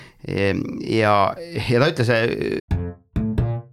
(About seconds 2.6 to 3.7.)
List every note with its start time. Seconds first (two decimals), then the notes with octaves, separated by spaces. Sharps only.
2.71 F2
3.16 A2
3.38 A#2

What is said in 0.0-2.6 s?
ja, ja ta ütles eh,